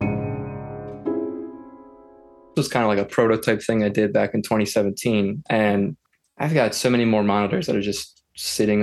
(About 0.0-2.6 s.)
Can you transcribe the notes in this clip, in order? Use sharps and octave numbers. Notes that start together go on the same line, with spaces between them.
A#1 G#2 C#3 G#3 C#7 D#7
C4 C#4 E4 F4 G#4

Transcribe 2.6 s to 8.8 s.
was kind of like a prototype thing I did back in 2017. And I've got so many more monitors that are just sitting